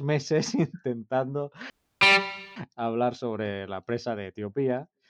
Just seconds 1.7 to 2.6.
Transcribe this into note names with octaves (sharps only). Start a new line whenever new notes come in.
G3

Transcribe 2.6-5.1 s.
hablar sobre la presa de Etiopía.